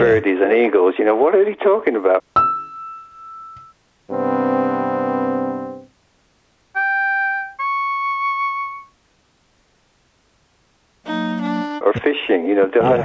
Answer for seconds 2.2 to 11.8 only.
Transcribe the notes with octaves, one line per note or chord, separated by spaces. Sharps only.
E6
G2 C3 B3 C4
G5
C#6
F#3 A#3 D#4
D4